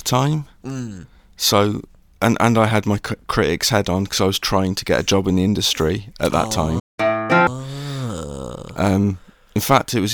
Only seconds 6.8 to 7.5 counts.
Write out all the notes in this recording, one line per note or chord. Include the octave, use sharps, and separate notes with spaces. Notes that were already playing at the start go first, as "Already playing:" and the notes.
A2
F3 C4